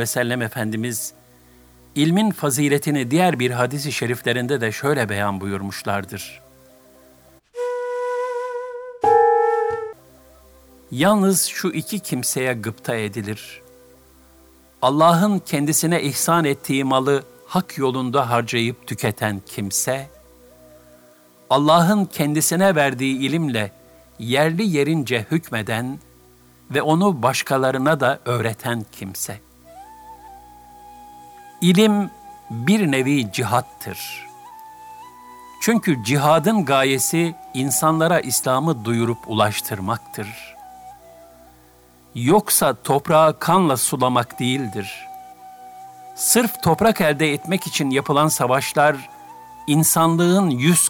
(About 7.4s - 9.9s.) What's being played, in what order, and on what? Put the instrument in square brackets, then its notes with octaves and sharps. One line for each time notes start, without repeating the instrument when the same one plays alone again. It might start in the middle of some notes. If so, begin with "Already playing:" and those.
[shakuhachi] B4
[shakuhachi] A4 [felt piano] A#4 G5 G#5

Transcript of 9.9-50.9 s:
Yalnız şu iki kimseye gıpta edilir. Allah'ın kendisine ihsan ettiği malı hak yolunda harcayıp tüketen kimse, Allah'ın kendisine verdiği ilimle yerli yerince hükmeden ve onu başkalarına da öğreten kimse. İlim bir nevi cihattır. Çünkü cihadın gayesi insanlara İslam'ı duyurup ulaştırmaktır. Yoksa toprağı kanla sulamak değildir. Sırf toprak elde etmek için yapılan savaşlar, insanlığın yüz